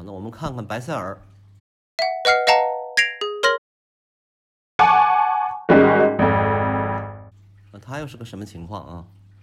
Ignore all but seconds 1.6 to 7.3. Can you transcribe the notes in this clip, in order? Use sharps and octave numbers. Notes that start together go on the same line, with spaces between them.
E5 F#5
B4 D#5 F#5 F6 C7
B4 D#5 F5 F#5 A5 A#5
G#6 A#6 C7 D7 F7
G#4
A#4 C#5 C6 F6 A#6 F#7
F#5 G#5 A5 C#6 D6
G#2 D#3 G3 G#3 C#4 F#4
G#1 F2